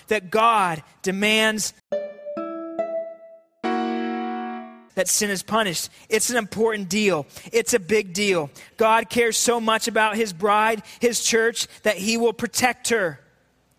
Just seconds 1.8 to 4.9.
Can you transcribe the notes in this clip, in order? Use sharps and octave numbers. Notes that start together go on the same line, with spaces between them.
D5
E4
E5
A#3 E4 F#4 F#5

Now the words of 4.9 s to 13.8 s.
that sin is punished. It's an important deal. It's a big deal. God cares so much about his bride, his church, that he will protect her.